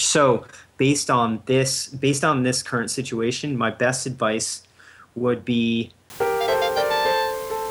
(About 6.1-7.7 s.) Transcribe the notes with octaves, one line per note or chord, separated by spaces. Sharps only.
G4 A#4
F5
A4 C5 E5
F5
A#4 D5 G5
A5
A4 C5
A4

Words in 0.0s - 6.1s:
So based on this based on this current situation my best advice would be